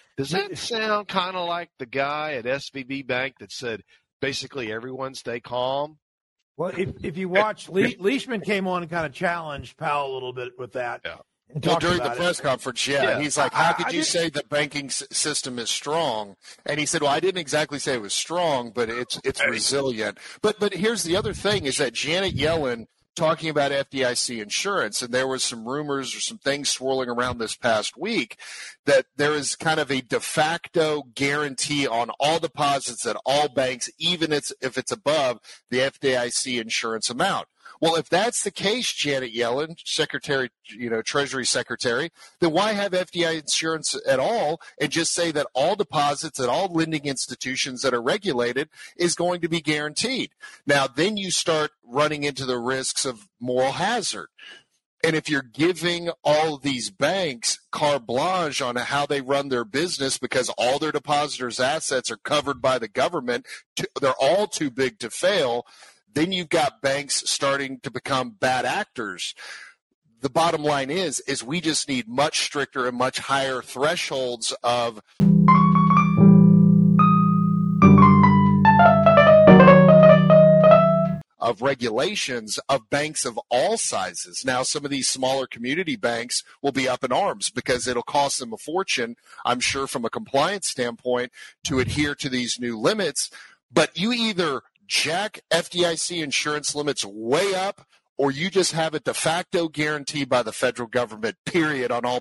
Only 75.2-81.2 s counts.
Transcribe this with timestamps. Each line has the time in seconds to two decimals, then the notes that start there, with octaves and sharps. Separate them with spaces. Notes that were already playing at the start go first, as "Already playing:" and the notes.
Already playing: D2 C#3 E3 G3
75.48 C6
75.55 C#6
75.75 C#6
75.90 C#6
75.97 D6
76.17 A2 E3 G3
76.99 D#6
77.82 F#2 D3 G3 D6
77.98 C#6
78.02 C6
78.23 B5
78.65 A5
78.79 F5
78.85 E5
79.06 E5
79.17 D5
79.27 D#5
79.47 D#2 D#3 F#3 D5
79.60 C5
79.68 C#5
79.88 D#5
80.03 D#5
80.09 D5
80.30 D#5
80.64 D#5
80.71 E5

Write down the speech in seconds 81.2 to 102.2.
of regulations of banks of all sizes. Now, some of these smaller community banks will be up in arms because it'll cost them a fortune, I'm sure, from a compliance standpoint to adhere to these new limits. But you either jack FDIC insurance limits way up or you just have a de facto guarantee by the federal government, period, on all